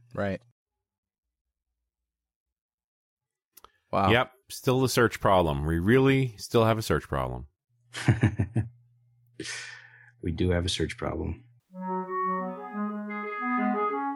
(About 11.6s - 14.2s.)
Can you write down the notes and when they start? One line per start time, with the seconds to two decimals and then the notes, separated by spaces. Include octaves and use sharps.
11.71 F#3
11.87 F#4
12.05 F#4
12.21 F#3
12.39 B3
12.55 G#4
12.73 G#3
12.89 G#3
13.07 G#4
13.24 G#4
13.40 B3
13.58 G#3
13.74 G#4
13.91 C#4